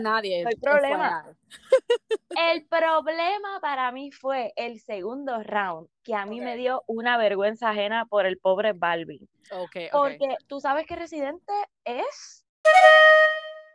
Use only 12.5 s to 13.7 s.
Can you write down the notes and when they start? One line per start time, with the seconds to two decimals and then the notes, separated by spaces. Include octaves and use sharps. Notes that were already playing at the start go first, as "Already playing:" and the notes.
12.65 D#5
12.74 F#5
12.83 D#5